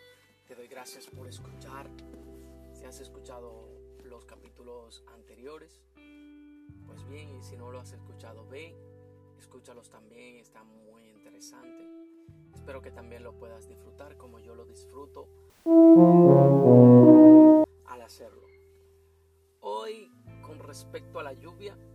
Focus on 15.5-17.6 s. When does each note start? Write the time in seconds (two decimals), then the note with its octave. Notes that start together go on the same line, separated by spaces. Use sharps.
15.67 E4
15.96 F3
16.25 C#3
16.64 B2
17.03 D#4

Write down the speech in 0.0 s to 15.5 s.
te doy gracias por escuchar. Si has escuchado los capítulos anteriores, pues bien, y si no lo has escuchado, ve escúchalos también, está muy interesante. Espero que también lo puedas disfrutar como yo lo disfruto